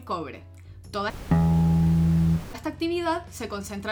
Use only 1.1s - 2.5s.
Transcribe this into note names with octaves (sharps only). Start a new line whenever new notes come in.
E2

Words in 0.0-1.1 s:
cobre. Toda